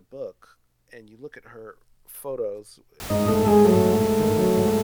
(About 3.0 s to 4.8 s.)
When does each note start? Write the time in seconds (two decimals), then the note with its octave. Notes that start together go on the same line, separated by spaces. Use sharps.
3.10 G#2 D#4 D#5
3.28 G#2 A3 A4
3.46 G#2 G#3 G#4
3.65 F#3 A3 A4
3.84 G#2
4.01 G#2
4.20 D#3
4.38 F#3
4.57 G#2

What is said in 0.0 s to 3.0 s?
the book and you look at her photos,